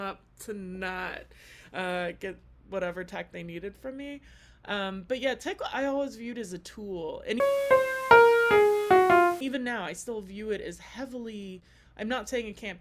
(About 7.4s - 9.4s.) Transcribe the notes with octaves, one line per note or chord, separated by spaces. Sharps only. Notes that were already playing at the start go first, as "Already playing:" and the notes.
Already playing: C#5
C5
A#4
G#4
F#4
F4